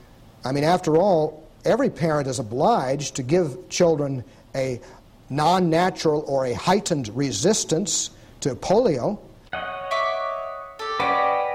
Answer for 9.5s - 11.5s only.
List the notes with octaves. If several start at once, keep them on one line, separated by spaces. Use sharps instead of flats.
C#5 D#5 F#5
E5 C#6 D6
G4 A4
C#4 F#4 G4 B4 D5 D#5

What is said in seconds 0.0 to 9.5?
I mean, after all, every parent is obliged to give children a non natural or a heightened resistance to polio,